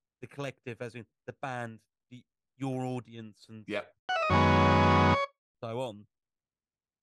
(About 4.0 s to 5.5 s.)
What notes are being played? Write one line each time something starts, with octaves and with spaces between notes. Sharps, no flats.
F#5
E5
D#5
F#2 D#3 G#3 B3 C#5